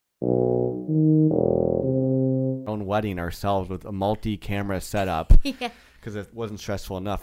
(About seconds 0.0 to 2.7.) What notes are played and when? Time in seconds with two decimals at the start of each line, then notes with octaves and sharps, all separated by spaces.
0.22 B1
0.88 D#3
1.30 E1
1.83 C3